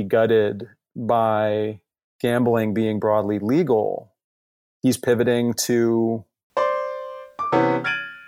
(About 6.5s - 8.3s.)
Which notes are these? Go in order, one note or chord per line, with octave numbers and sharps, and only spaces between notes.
C5 D5 C6
D6
C3 E3 B3 C#4
F6 G#6 A6 D7 D#7 F#7